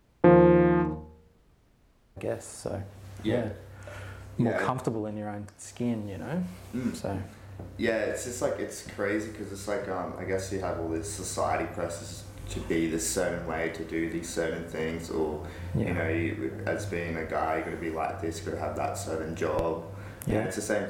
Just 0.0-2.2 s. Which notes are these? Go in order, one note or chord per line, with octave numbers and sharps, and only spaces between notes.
D#2 D#3 F3 A#3 F4 C5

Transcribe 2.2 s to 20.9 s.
guess. So yeah more Yeah. comfortable in your own skin, you know. Mm. So Yeah, it's just like it's crazy because it's like um, I guess you have all this society presses to be this certain way to do these certain things, or you know, you, as being a guy, you got to be like this, you're gonna have that certain job. Yeah, Yeah. it's the same